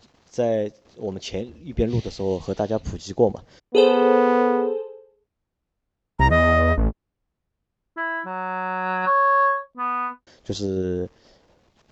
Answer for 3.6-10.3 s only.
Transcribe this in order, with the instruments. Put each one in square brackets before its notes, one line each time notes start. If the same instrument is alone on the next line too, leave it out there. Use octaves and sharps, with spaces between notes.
[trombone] B3 [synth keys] G#4 A4 C5
[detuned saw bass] C2 [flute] A#5
[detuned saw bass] E2 [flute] D#5
[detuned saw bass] A1
[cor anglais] E4
F#3
C#5
B3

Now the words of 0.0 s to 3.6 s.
在我们前一边录的时候和大家普及过嘛，